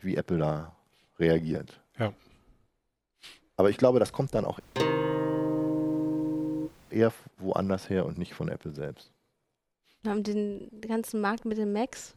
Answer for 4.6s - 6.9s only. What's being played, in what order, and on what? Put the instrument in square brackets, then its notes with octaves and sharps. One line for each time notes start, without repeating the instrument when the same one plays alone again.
[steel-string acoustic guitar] C3 D#3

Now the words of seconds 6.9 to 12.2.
eher woanders her und nicht von Apple selbst. Wir haben den ganzen Markt mit den Macs